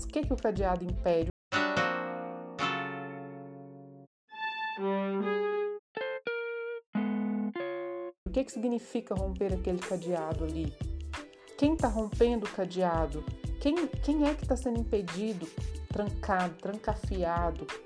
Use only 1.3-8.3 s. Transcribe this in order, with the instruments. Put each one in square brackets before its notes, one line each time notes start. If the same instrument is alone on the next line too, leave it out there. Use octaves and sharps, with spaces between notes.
[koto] F#3 G3 D4 F#4 E5
F3 A#3 C4 F#4
C#3 F#3 F4 A4
[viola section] A5
G3
G#4
[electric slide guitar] A4 C5
A#4
G#3 B3 A4
F4 C#5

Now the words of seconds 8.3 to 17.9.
O que, que significa romper aquele cadeado ali? Quem está rompendo o cadeado? Quem, quem é que está sendo impedido, trancado, trancafiado